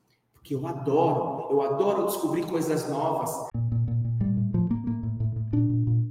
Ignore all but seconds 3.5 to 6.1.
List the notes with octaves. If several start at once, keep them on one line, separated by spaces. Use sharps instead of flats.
A#2
A#2
A#2
A#2
A2 G3
A2
A2 F3
A2 A#3
A2 A#3
A2
A2
A2
A#2 D4
A#2
A#2